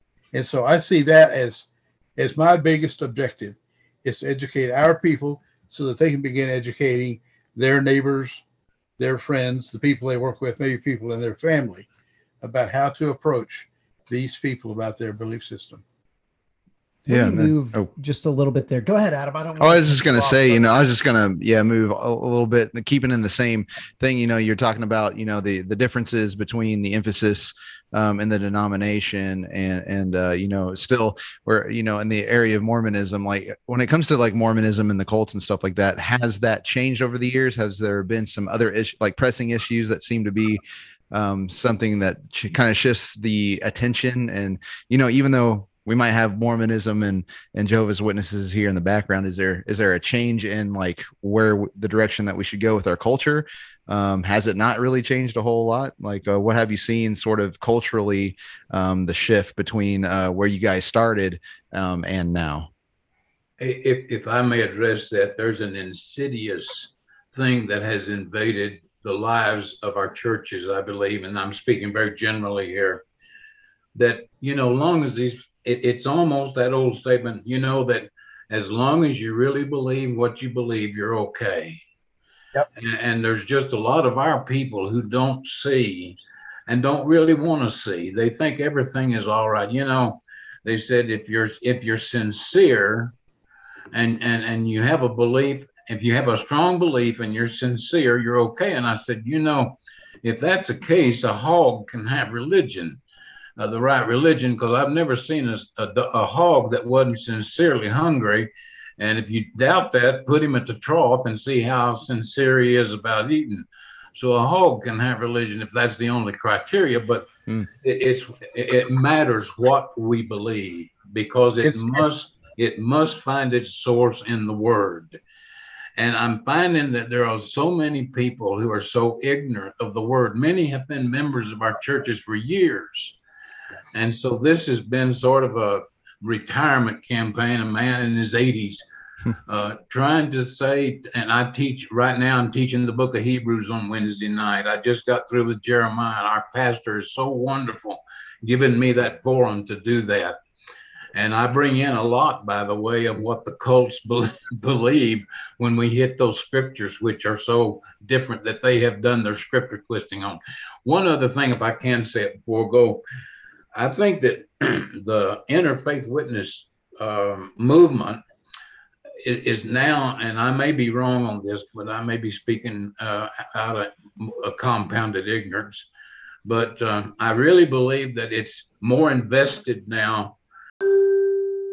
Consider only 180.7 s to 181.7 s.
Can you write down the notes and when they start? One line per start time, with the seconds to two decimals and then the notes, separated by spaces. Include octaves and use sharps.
180.81 G4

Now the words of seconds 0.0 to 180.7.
And so I see that as as my biggest objective is to educate our people so that they can begin educating their neighbors, their friends, the people they work with, maybe people in their family about how to approach these people about their belief system. Yeah, me man. move Oh. just a little bit there. Go ahead, Adam. I don't. Oh, I was just gonna say, you know, I was just gonna, yeah, move a, a little bit, keeping in the same thing. You know, you're talking about, you know, the the differences between the emphasis um, in the denomination and and uh, you know, still where you know, in the area of Mormonism, like when it comes to like Mormonism and the cults and stuff like that, has that changed over the years? Has there been some other issue, like pressing issues that seem to be um, something that kind of shifts the attention? And you know, even though we might have Mormonism and and Jehovah's Witnesses here in the background. Is there is there a change in like where w- the direction that we should go with our culture? Um, has it not really changed a whole lot? Like, uh, what have you seen sort of culturally um, the shift between uh, where you guys started um, and now? If, if I may address that, there's an insidious thing that has invaded the lives of our churches, I believe, and I'm speaking very generally here. That, you know, long as these, it, it's almost that old statement, you know, that as long as you really believe what you believe, you're okay. Yep. And, and there's just a lot of our people who don't see and don't really want to see. They think everything is all right. You know, they said if you're if you're sincere and and and you have a belief if you have a strong belief and you're sincere you're okay. And i said you know if that's the case a hog can have religion uh, the right religion because i've never seen a, a, a hog that wasn't sincerely hungry. And if you doubt that put him at the trough and see how sincere he is about eating. So a hog can have religion if that's the only criteria but Hmm. it, it's it matters what we believe because it It's- must it must find its source in the word And I'm finding that there are so many people who are so ignorant of the word. Many have been members of our churches for years. And so this has been sort of a retirement campaign, a man in his 80s uh, trying to say, and I teach right now, I'm teaching the book of Hebrews on Wednesday night. I just got through with Jeremiah. Our pastor is so wonderful, giving me that forum to do that. And I bring in a lot, by the way, of what the cults believe when we hit those scriptures, which are so different that they have done their scripture twisting on. One other thing, if I can say it before I go, I think that the interfaith witness um, movement is, is now, and I may be wrong on this, but I may be speaking uh, out of a compounded ignorance. But um, I really believe that it's more invested now